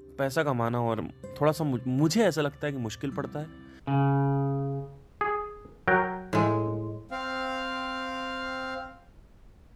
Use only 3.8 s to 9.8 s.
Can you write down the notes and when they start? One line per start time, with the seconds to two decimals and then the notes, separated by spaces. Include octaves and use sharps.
3.87 C#3
5.21 G#4
5.88 F#3 A#4 G5
6.33 A2 G#3
7.11 C4 F5